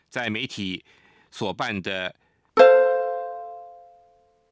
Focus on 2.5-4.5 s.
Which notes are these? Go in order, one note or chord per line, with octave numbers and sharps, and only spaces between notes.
A4 C5 F5